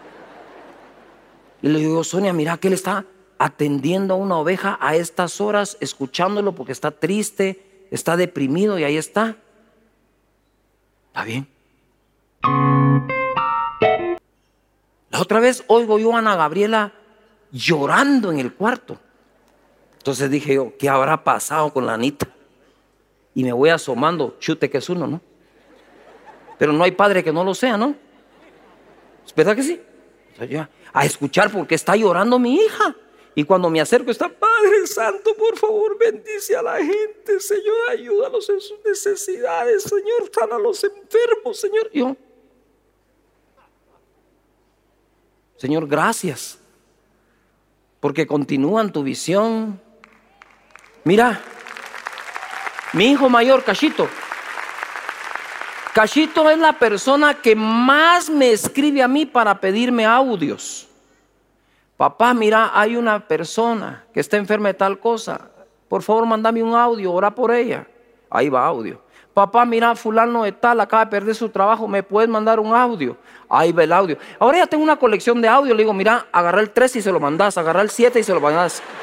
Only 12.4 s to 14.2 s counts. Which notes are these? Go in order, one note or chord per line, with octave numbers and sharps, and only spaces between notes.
C#3 B3 C6 C#6 D#6
C5
A#5 D6 E6 F6
A4 D#5 E5 F#5
F4